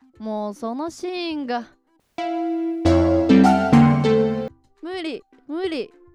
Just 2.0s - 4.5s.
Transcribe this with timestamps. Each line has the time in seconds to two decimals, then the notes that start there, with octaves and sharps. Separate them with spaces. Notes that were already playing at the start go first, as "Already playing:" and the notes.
2.18 E4 F5
2.85 F2 E4 C#5 E5 F5
3.29 G3 C4 A4
3.44 E5 F#5 G5 A5 F6
3.72 E2 D3 A#3 G5 C6 C#7
4.04 A3 A4 C5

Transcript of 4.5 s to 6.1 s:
無理無理。